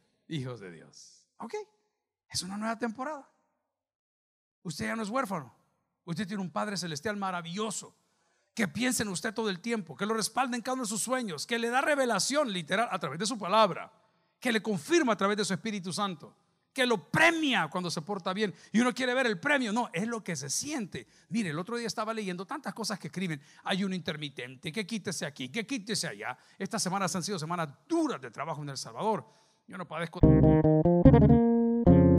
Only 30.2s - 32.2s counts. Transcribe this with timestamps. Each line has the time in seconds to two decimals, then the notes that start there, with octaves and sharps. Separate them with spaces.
30.23 C#2 C3 D#3
30.43 D#3
30.64 D#3
30.85 F3
31.05 D#2 C#3 C4
31.13 A#3
31.21 G#3
31.29 A#3
31.87 F2 C#3 F3